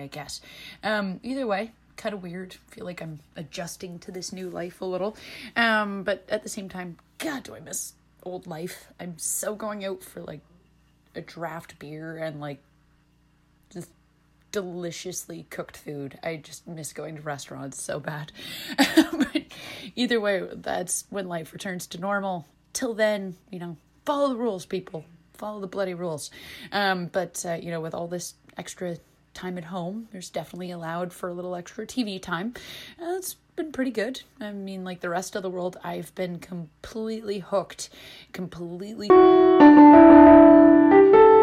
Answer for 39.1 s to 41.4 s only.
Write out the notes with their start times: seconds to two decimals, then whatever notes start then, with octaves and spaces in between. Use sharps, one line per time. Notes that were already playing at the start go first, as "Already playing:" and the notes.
Already playing: E4 F#4
39.60 D4
39.77 D4
39.93 E4
40.10 D4
40.26 E4
40.91 G4
41.13 A4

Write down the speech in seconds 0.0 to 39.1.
I guess. Um, either way, kind of weird. feel like I'm adjusting to this new life a little. Um, but at the same time, God, do I miss old life. I'm so going out for like a draft beer and like just deliciously cooked food. I just miss going to restaurants so bad. but either way, that's when life returns to normal. Till then, you know, follow the rules, people. Follow the bloody rules. Um, but uh, you know, with all this extra time at home. There's definitely allowed for a little extra TV time. Uh, it's been pretty good. I mean, like the rest of the world, I've been completely hooked, completely